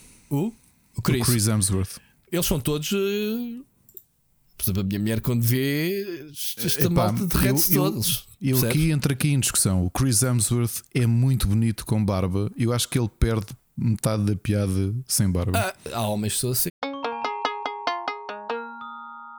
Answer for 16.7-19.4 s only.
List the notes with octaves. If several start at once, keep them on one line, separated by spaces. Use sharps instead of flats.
C#4
C#6
A#3 A#5
G#5
G#4 A#5
G#4
G#4
F4
G#4
G#3
A#3 F6
D#6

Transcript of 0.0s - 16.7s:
O, o, Chris. o Chris Hemsworth. Eles são todos. Uh, por exemplo, a minha mulher, quando vê esta Epá, malta derrete-se todos. Eu, eu aqui entro aqui em discussão. O Chris Hemsworth é muito bonito com barba. Eu acho que ele perde metade da piada sem barba. Ah, há homens que são assim.